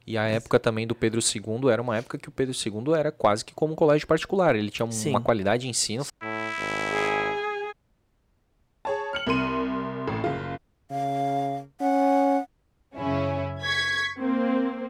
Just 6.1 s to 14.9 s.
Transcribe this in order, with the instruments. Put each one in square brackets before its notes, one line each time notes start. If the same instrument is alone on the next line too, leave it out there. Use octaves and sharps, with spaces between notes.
[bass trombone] A2 [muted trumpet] E4
[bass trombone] G#1
[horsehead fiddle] G#4 [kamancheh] G#5
[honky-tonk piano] G#4 C#5 A5
F6 C#7 F#7
C2 A#4 C6 D#7
A1 A2
F#1 F4
[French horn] C#3 [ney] F5
[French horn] C#4 [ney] F#5
[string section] F#2 C#3 C#4 E4
C#6 G#6 B6
A#3 C4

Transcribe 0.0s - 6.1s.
E a época também do Pedro II era uma época que o Pedro II era quase que como um colégio particular. Ele tinha Sim. uma qualidade de ensino Sim.